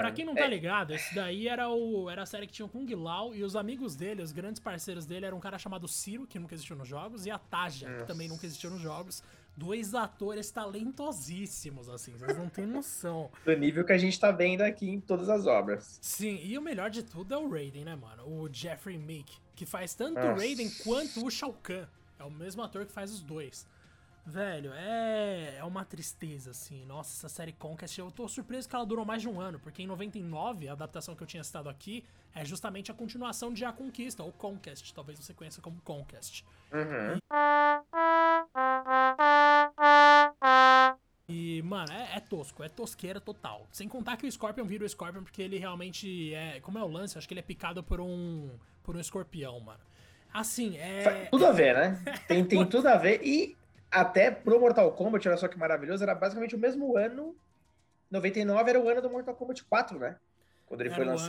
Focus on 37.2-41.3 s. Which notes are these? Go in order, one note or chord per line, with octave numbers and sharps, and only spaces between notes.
D4
E4
C4
C4
D4
D4
C4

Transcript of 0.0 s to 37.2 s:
Pra quem não tá é... ligado, esse daí era, o, era a série que tinha o Kung Lao e os amigos dele, os grandes parceiros dele, eram um cara chamado Ciro, que nunca existiu nos jogos, e a Taja, Nossa. que também nunca existiu nos jogos. Dois atores talentosíssimos, assim, vocês não têm noção. Do nível que a gente tá vendo aqui em todas as obras. Sim, e o melhor de tudo é o Raiden, né, mano? O Jeffrey Meek, que faz tanto o Raiden quanto o Shao Kahn. É o mesmo ator que faz os dois. Velho, é, é uma tristeza, assim. Nossa, essa série Conquest, eu tô surpreso que ela durou mais de um ano, porque em 99, a adaptação que eu tinha citado aqui é justamente a continuação de A Conquista, ou Conquest, talvez você conheça como Conquest. Uhum.